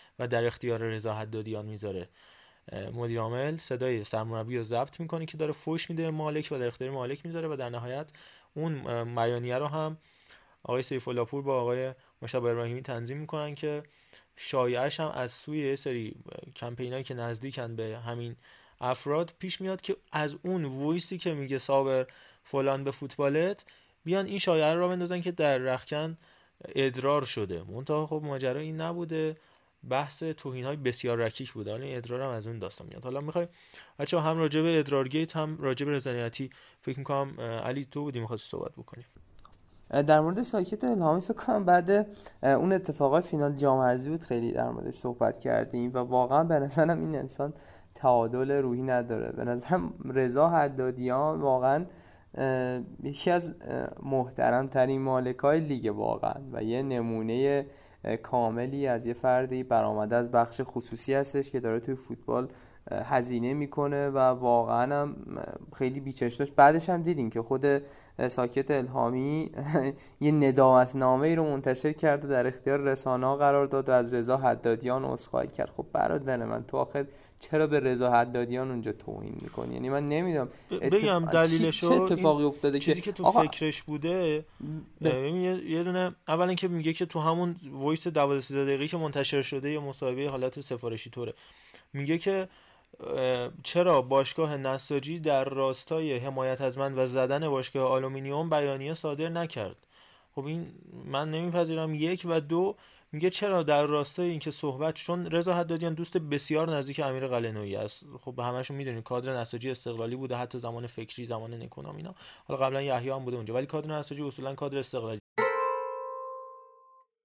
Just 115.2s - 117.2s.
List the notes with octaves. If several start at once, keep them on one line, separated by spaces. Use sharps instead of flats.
A4 A#4 C5 G5 B5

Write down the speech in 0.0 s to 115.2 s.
و در اختیار رضا حدادیان می‌ذاره. مدیر عامل صدای سرمربی رو ضبط می‌کنه که داره فوش میده مالک و در اختیار مالک می‌ذاره و در نهایت اون بیانیه رو هم آقای سیف الله پور با آقای مشتاق ابراهیمی تنظیم می‌کنن که شایعش هم از سوی سری کمپینایی که نزدیکن به همین افراد پیش میاد که از اون voice ی که میگه صابر فلان به فوتبالت بیان این شایعه رو بندازن که در رخکن ادرار شده. منتها خب ماجرا این نبوده. بحث توهین های بسیار رکیک بوده. حالا ادرار هم از اون داستان میاد. حالا می‌خوای بچه هم راجع به ادرارگیت هم راجع به رضانیتی فکر می‌کنم علی تو بودی می‌خواستی صحبت بکنی. در مورد ساکت الهامی فکر کنم بعد اون اتفاقای فینال جام حذفی بود خیلی در موردش صحبت کردیم و واقعا به نظرم این انسان تعادل روحی نداره. به نظرم رضا حدادیان واقعا یکی از محترم ترین مالک های لیگ واقعا و یه نمونه کاملی از یه فردی برآمده از بخش خصوصی هستش که داره توی فوتبال هزینه می‌کنه و واقعا هم خیلی بیچش داشت. بعدش هم دیدیم که خود ساکت الهامی یه ندامت نامه ای رو منتشر کرد و در اختیار رسانه قرار داد و از رضا حدادیان عذرخواهی کرد. خب برادر من تو آخر چرا به رضا حدادیان اونجا توهین می‌کنی؟ یعنی من نمی‌دونم. بگم دلیلش چه اتفاقی افتاده چیزی که تو فکرش بوده یه دونه اولا که میگه که تو همون voice 12 دقیقه‌ای که منتشر شده یه مصاحبه حالت سفارشی طوره. میگه که چرا باشگاه نساجی در راستای حمایت از من و زدن باشگاه آلومینیوم بیانیه صادر نکرد؟ خب این من نمیپذیرم. یک و دو میگه چرا در راستای اینکه صحبت چون رضا حدادیان دوست بسیار نزدیک امیر قلنویی است. خب همشون می‌دونید کادر نساجی استقلالی بوده حتی زمان فکری زمان نکونام اینا. حالا قبلا یحیی هم بوده اونجا. ولی کادر نساجی اصولا کادر استقلالی.